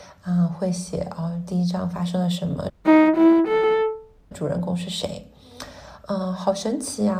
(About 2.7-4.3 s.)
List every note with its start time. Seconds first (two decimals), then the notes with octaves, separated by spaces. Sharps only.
2.86 D#4
3.17 E4
3.48 A4